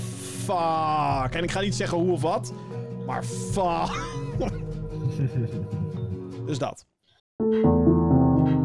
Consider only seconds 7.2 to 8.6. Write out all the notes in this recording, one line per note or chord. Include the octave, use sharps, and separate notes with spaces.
A3
E2
E3
C3
D#3